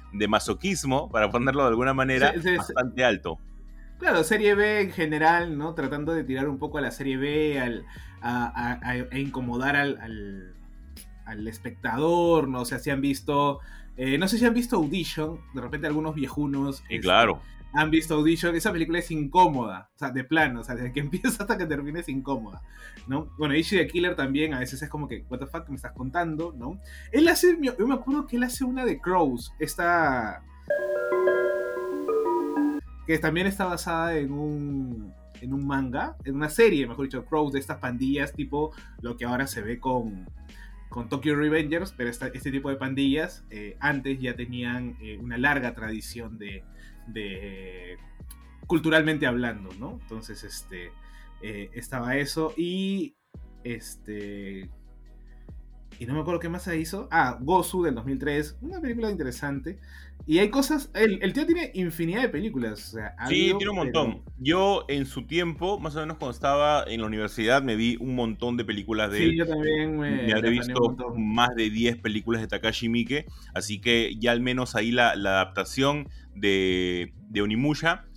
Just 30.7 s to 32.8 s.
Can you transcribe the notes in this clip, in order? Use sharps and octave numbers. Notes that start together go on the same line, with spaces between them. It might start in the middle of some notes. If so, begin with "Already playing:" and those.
Already playing: D5
F#4
B4
F#4
B4 D5
F#4
B4
F#4
D4
A4
F4
D4
D4